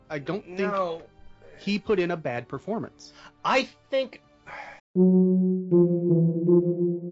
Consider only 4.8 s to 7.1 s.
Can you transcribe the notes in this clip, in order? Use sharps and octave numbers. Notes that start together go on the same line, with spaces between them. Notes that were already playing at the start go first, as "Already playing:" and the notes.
F#3
F3
E3
F3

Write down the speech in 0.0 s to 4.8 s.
I don't think No, he put in a bad performance. I think